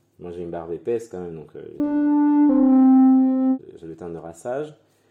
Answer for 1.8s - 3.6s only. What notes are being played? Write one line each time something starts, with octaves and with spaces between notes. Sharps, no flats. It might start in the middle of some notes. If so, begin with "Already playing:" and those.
Already playing: D4
C4